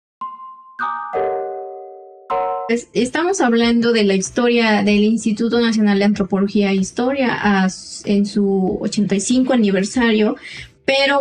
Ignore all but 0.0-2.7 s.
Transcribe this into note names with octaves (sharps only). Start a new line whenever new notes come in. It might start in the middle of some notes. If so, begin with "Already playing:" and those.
C6
G#5 A#5 D6 D#6 F#6 G6
G4 A4 A#4 C#5 D#5 F#5
A#4 C#5 F#5 A#5 C6 E6